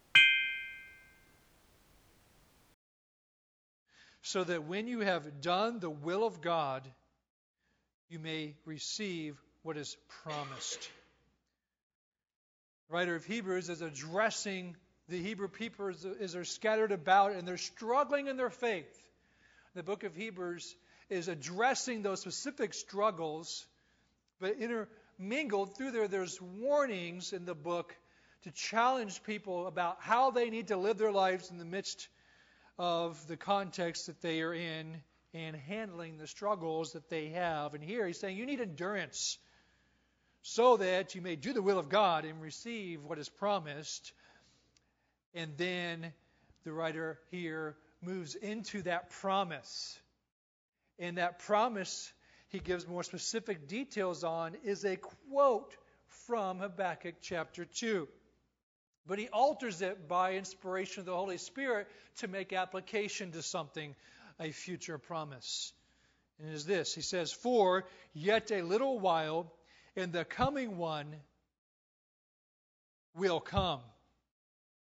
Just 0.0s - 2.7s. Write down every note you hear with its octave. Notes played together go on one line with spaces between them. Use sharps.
G6 C7 D7 D#7 F#7 G7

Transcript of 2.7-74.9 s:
so that when you have done the will of God, you may receive what is promised The writer of Hebrews is addressing the Hebrew people as, they're scattered about and they're struggling in their faith. The book of Hebrews is addressing those specific struggles, but intermingled through there, there's warnings in the book to challenge people about how they need to live their lives in the midst of the context that they are in and handling the struggles that they have. And here he's saying you need endurance so that you may do the will of God and receive what is promised. And then the writer here moves into that promise. And that promise he gives more specific details on is a quote from Habakkuk chapter 2. But he alters it by inspiration of the Holy Spirit to make application to something, a future promise. And it is this He says, For yet a little while, and the coming one will come